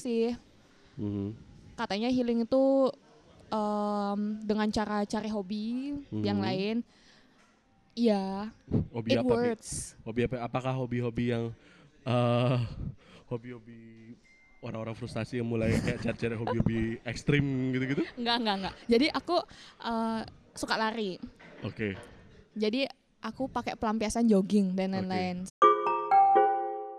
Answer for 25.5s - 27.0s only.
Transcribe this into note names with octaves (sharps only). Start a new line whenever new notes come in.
F4 G#4 C5 D6
A#5
G5
F4 G#4 C5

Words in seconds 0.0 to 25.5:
sih. Mhm. Katanya healing itu em, dengan cara cari hobi yang Mhm. lain. Iya, Hobi it apa works. Hobi apa? Apakah hobi-hobi yang eh hobi-hobi orang-orang frustasi yang mulai kayak cari-cari hobi-hobi ekstrim gitu-gitu? Enggak, enggak, enggak. Jadi aku eh, suka lari. Oke. Jadi aku pakai pelampiasan jogging dan lain-lain.